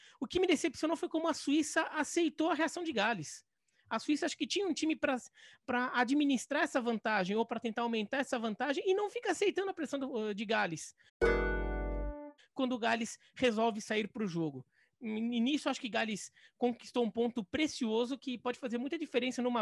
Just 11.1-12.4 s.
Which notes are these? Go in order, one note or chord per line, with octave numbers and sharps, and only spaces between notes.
G1 E3 G#3 B3 D4 F#4 A#4 F#5